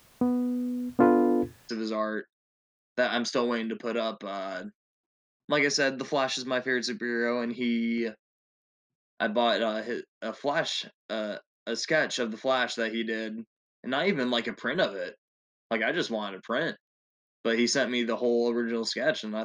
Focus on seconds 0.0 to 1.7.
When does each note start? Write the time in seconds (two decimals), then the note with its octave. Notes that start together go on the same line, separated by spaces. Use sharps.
0.21 B3
0.99 B3 D4 F4 A4 B4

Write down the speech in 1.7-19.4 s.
of his art that I'm still waiting to put up. Uh, like I said, the Flash is my favorite superhero, and he, I bought uh, his, a Flash, uh, a sketch of the Flash that he did, and not even like a print of it. Like I just wanted to print, but he sent me the whole original sketch, and I